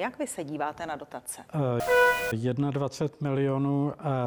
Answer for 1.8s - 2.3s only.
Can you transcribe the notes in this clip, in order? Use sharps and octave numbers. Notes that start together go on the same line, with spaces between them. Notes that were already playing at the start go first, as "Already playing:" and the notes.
Already playing: D#5 F5
B4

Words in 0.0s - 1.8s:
Jak vy se díváte na dotace?